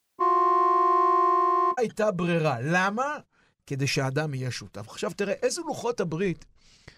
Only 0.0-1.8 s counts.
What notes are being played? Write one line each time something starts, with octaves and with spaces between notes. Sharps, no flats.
F4 F#4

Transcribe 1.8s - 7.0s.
הייתה ברירה. למה? כדי שהאדם יהיה שותף. עכשיו תראה, איזה לוחות הברית